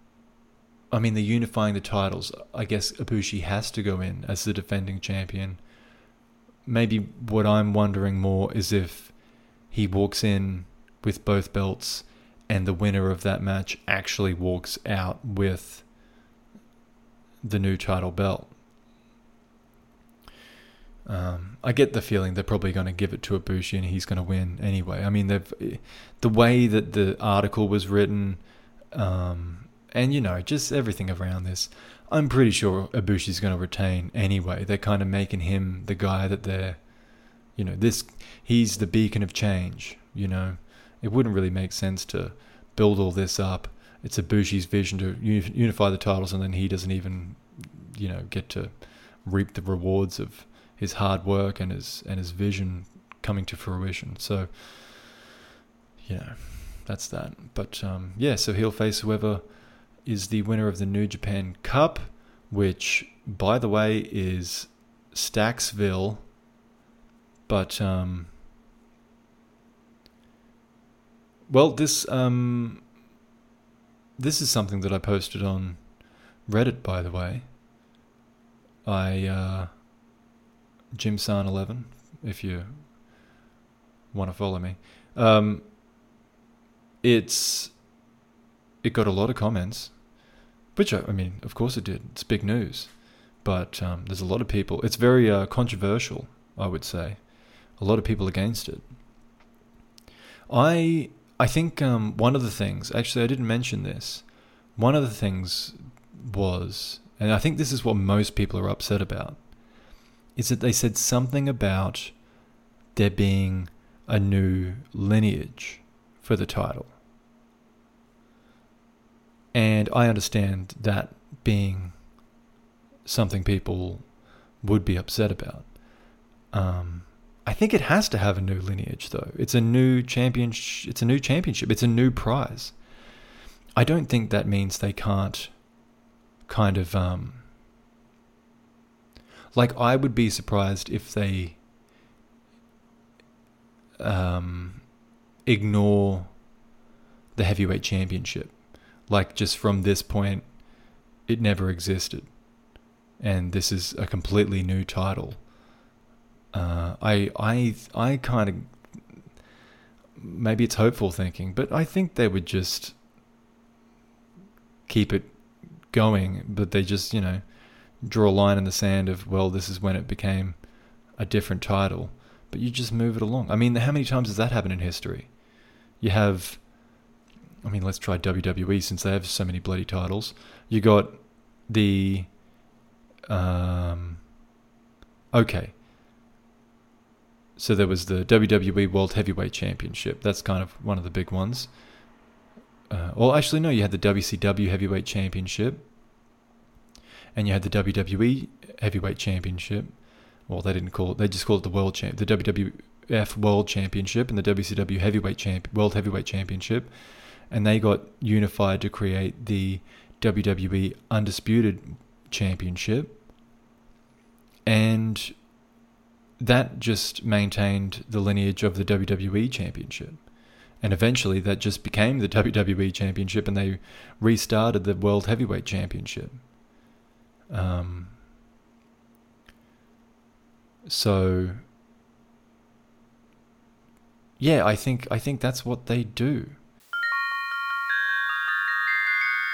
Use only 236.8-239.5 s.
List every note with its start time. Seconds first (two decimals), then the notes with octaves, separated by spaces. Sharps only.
236.93 F6
237.03 A#6
237.12 C#6
237.32 C#6
237.51 F6
237.70 F6
237.90 G6 G#6
238.09 G6
238.29 D#6
238.48 D#6 A6
238.68 G6 A#6
238.87 G6 C7
239.07 F#6 C7
239.21 C#7
239.26 F#6